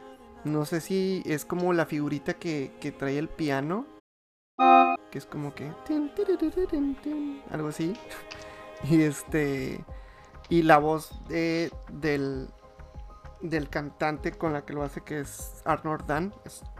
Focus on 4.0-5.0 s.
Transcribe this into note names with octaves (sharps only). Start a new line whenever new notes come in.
C4 F4 D#6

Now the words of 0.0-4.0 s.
no sé si es como la figurita que, que trae el piano.